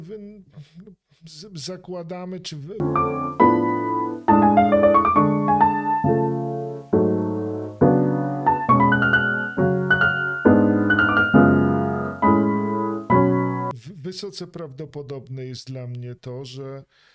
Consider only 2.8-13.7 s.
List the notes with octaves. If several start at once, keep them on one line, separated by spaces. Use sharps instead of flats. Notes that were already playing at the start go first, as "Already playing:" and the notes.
Already playing: F2 D3 F3 A3 C#4
D6
A2 F3 B3 D4 B5
A2 G#3 D4 A5
G#5
F5
D5
D5
C#6
D6
D3 G#3 D4 C#6
G#5
A5
C#3 F3 A3
G#2 F#3 A3
C#3 F#3 B3 D4
A5
B2 G#3 C#4 C#6
B5
F#6
F6
F#6
C#3 F#3 C#4
F#6
F6
G#2 G#3 B3 D4
F#6
F6
D6
F6
F#2 C#3 F3 G#3 B3
A2 G#3 C#4 B5
B2 F#3 C#4 B5